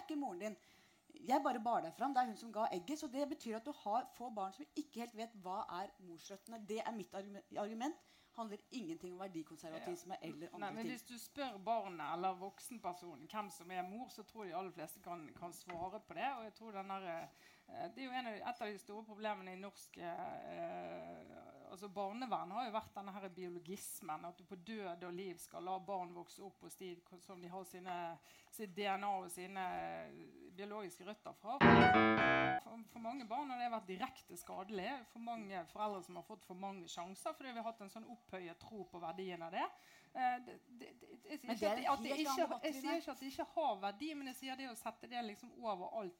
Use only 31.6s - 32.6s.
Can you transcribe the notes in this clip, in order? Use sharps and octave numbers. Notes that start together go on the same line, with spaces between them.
E2 G2 A#2 G3
F#5
A2
C2 G#6
F#5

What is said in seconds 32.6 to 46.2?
For, for mange barn har det vært direkte skadelig. For mange foreldre som har fått for mange sjanser fordi vi har hatt en sånn opphøyet tro på verdien av det. Eh, det, det, det jeg sier ikke at, at det ikke, jeg sier ikke at det ikke har verdi, men jeg sier det å sette det liksom overalt.